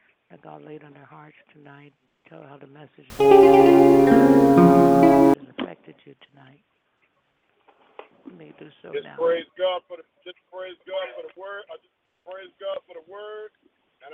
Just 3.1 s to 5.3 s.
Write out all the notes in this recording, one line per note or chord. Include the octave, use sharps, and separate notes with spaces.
C#3 G#4
G4
F4
G4
F4
C4
A#3
F3
E4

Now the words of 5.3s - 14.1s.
has affected you tonight. You may do so Just now. praise God for the just praise God for the word. I just praise God for the word, and